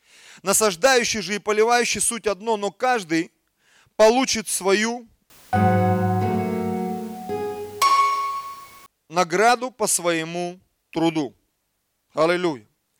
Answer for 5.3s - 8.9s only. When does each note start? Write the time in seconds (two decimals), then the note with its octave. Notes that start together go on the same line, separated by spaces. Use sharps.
5.53 G#2 F#3 F#5
6.21 F#3 A3 A#3
7.29 G#4
7.82 C#6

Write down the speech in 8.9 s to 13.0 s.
награду по своему труду. Аллилуйя.